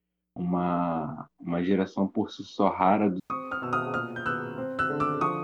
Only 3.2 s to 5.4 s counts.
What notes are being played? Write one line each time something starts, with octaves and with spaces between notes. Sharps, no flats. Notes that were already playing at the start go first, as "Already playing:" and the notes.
C4 C#6 D#6
D#6 F6
B2 E6
D#6 F6
A#2 D#6 F6
G6
B3 E6 F#6
C4
E6 F#6
D3
D6 E6
F3 C#6 D#6